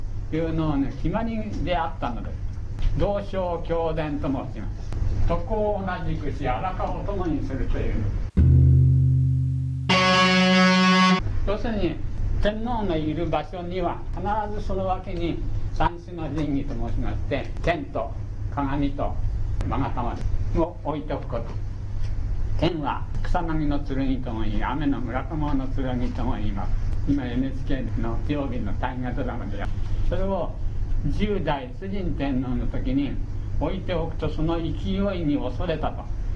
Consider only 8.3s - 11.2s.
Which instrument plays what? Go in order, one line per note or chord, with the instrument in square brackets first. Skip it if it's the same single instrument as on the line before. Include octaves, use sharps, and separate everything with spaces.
[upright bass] E2 C3
[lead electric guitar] F#3 C#5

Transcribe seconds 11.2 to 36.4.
要するに天皇のいる場所には必ずその脇に三種の神器と申しまして剣と鏡と勾玉を置いておくこと。剣は草薙の剣とも言い雨の村雲の剣とも言います今 NHK の曜日の大河ドラマでや それを 10代崇神天皇の時に 置いておくとその勢いに恐れたと。